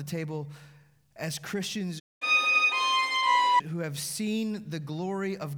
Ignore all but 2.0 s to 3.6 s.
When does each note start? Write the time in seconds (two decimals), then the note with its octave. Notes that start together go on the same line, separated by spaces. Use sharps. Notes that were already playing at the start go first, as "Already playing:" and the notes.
2.24 D#6
2.74 C6
3.24 B5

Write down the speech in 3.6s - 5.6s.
who have seen the glory of